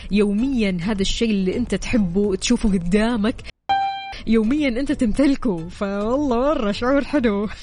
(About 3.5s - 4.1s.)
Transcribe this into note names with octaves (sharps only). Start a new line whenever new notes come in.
G5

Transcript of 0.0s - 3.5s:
يوميا هذا الشيء اللي أنت تحبه تشوفه قدامك